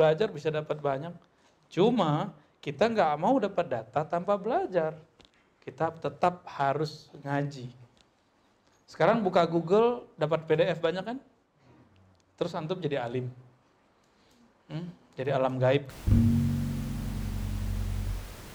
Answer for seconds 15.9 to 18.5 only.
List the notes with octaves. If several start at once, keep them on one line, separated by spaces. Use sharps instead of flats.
F#1 G#2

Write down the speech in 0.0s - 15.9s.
belajar bisa dapat banyak. Cuma kita nggak mau dapat data tanpa belajar. Kita tetap harus ngaji. Sekarang buka Google dapat PDF banyak kan? Terus antum jadi alim. Hmm? Jadi alam gaib